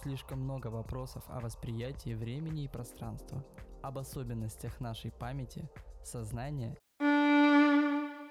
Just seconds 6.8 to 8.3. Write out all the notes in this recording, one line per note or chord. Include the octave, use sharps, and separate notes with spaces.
D4